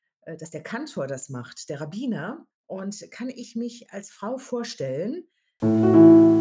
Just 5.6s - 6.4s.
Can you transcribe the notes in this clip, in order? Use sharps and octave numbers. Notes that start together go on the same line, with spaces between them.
A2
F#4
E3 E4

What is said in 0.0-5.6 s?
äh, dass der Kantor das macht, der Rabbiner. Und kann ich mich als Frau vorstellen,